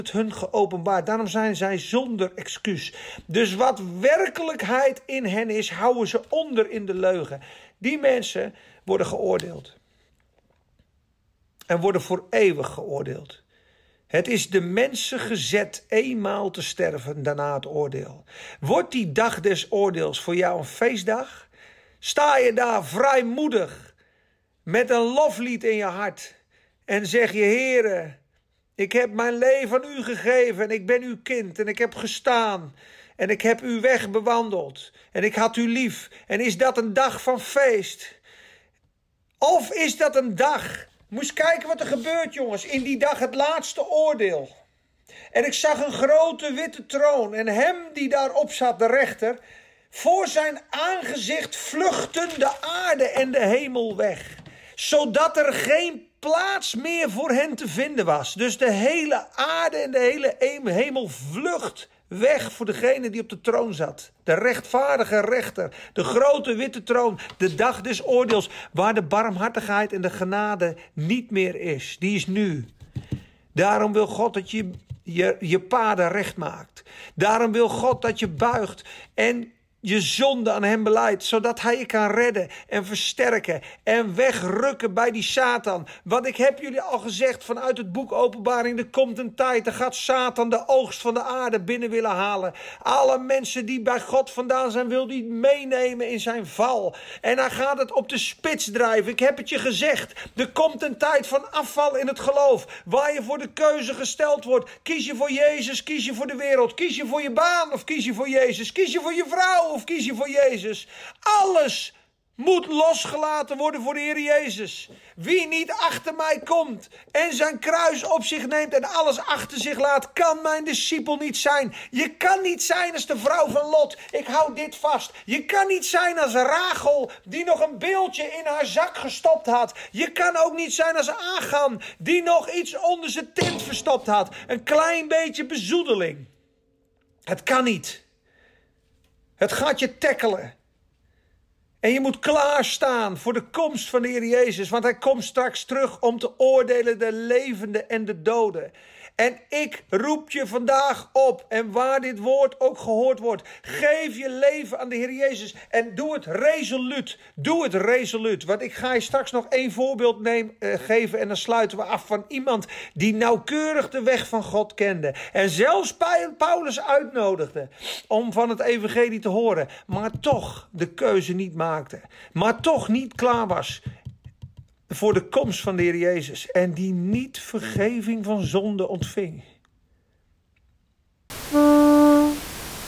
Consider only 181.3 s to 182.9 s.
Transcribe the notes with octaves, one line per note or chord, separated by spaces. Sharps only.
D4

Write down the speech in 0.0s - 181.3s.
het hun geopenbaard. Daarom zijn zij zonder excuus. Dus wat werkelijkheid in hen is, houden ze onder in de leugen. Die mensen worden geoordeeld en worden voor eeuwig geoordeeld. Het is de mensen gezet eenmaal te sterven, daarna het oordeel. Wordt die dag des oordeels voor jou een feestdag? Sta je daar vrijmoedig met een loflied in je hart en zeg je, Heere, ik heb mijn leven aan u gegeven en ik ben uw kind en ik heb gestaan en ik heb uw weg bewandeld en ik had u lief. En is dat een dag van feest? Of is dat een dag Moest kijken wat er gebeurt, jongens. In die dag het laatste oordeel. En ik zag een grote witte troon. En hem die daarop zat, de rechter. Voor zijn aangezicht vluchten de aarde en de hemel weg. Zodat er geen plaats meer voor hen te vinden was. Dus de hele aarde en de hele hemel vlucht weg voor degene die op de troon zat. De rechtvaardige rechter, de grote witte troon, de dag des oordeels, waar de barmhartigheid en de genade niet meer is. Die is nu. Daarom wil God dat je je, je paden recht maakt. Daarom wil God dat je buigt en je zonde aan hem beleidt, zodat hij je kan redden en versterken en wegrukken bij die Satan. Want ik heb jullie al gezegd vanuit het boek Openbaring, er komt een tijd, dan gaat Satan de oogst van de aarde binnen willen halen. Alle mensen die bij God vandaan zijn, wil hij meenemen in zijn val. En hij gaat het op de spits drijven. Ik heb het je gezegd, er komt een tijd van afval in het geloof, waar je voor de keuze gesteld wordt. Kies je voor Jezus, kies je voor de wereld, kies je voor je baan of kies je voor Jezus, kies je voor je vrouw of kies je voor Jezus. Alles moet losgelaten worden voor de Heer Jezus. Wie niet achter mij komt en zijn kruis op zich neemt en alles achter zich laat, kan mijn discipel niet zijn. Je kan niet zijn als de vrouw van Lot. Ik hou dit vast. Je kan niet zijn als Rachel, die nog een beeldje in haar zak gestopt had. Je kan ook niet zijn als Agan, die nog iets onder zijn tent verstopt had. Een klein beetje bezoedeling. Het kan niet. Het gaat je tackelen. En je moet klaarstaan voor de komst van de Heer Jezus. Want hij komt straks terug om te oordelen de levenden en de doden. En ik roep je vandaag op. En waar dit woord ook gehoord wordt. Geef je leven aan de Heer Jezus. En doe het resoluut. Doe het resoluut. Want ik ga je straks nog één voorbeeld neem, uh, geven. En dan sluiten we af van iemand die nauwkeurig de weg van God kende. En zelfs Paulus uitnodigde om van het evangelie te horen. Maar toch de keuze niet maakte. Maar toch niet klaar was voor de komst van de Heer Jezus en die niet vergeving van zonde ontving.